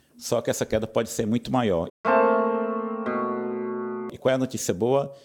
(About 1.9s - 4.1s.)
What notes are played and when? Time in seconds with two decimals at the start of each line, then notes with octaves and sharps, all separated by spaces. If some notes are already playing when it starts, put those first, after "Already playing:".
2.05 A3 A#3 C4 A5
3.06 B2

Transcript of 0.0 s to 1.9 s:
Só que essa queda pode ser muito maior.